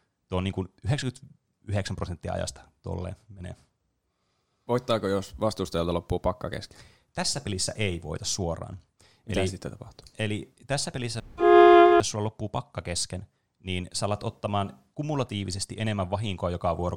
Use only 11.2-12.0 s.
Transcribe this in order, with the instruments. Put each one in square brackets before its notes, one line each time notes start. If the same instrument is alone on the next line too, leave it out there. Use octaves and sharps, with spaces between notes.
[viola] F4 G#4